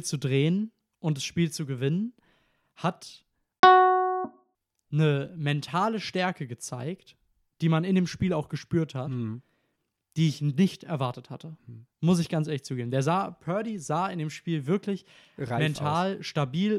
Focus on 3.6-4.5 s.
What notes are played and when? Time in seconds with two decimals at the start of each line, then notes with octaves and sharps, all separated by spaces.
3.63 F#4